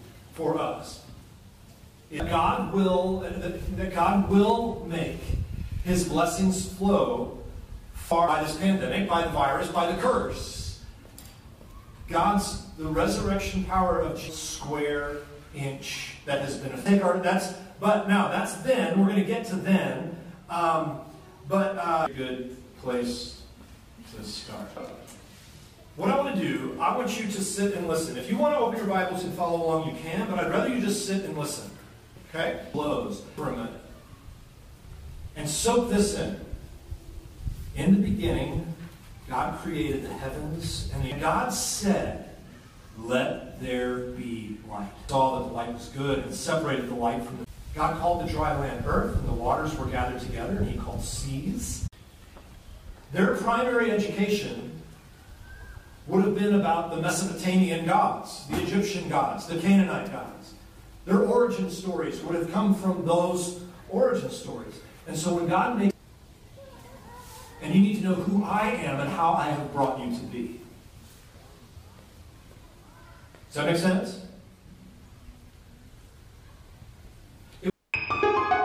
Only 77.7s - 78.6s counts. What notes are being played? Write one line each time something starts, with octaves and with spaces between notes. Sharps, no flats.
D#7
D6
G#4
C6
F#5